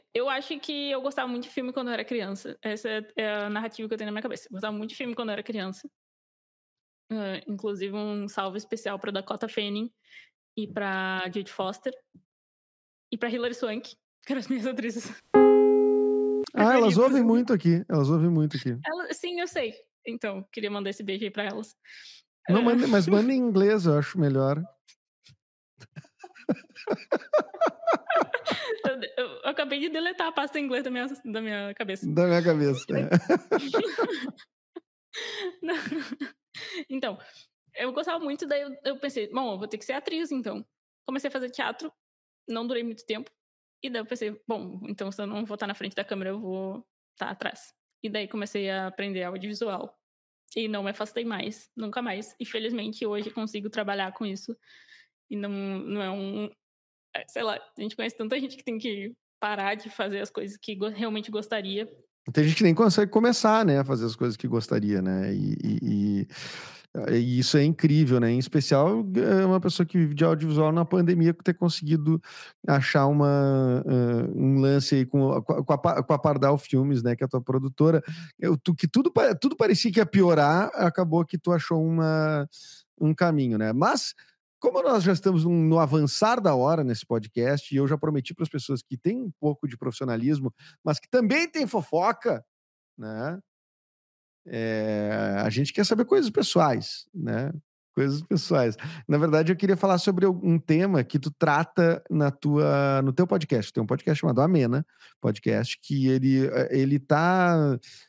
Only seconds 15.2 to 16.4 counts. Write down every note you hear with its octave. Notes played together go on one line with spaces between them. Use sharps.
C4 G#4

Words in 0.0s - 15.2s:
Eu acho que eu gostava muito de filme quando eu era criança. Essa é a narrativa que eu tenho na minha cabeça. Eu gostava muito de filme quando eu era criança. Uh, inclusive um salve especial para Dakota Fanning e para Jude Foster e para Hilary Swank, que eram as minhas atrizes.